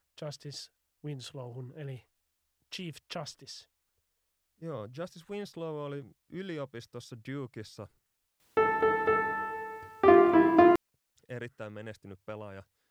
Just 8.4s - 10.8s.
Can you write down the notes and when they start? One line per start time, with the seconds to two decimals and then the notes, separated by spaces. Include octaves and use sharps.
8.57 A4
8.82 A4
9.07 A4
10.03 G4
10.08 F4
10.33 E4
10.58 F4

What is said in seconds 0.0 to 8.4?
Justice Winslowhun, eli Chief Justice. Joo, Justice Winslow oli yliopistossa Dukeissa